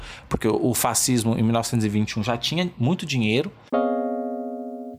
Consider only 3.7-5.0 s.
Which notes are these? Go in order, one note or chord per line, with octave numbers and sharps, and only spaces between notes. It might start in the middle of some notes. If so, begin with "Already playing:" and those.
B3 C4 G#4 C#5 D#5 F5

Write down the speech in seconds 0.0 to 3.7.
porque o fascismo em 1921 já tinha muito dinheiro,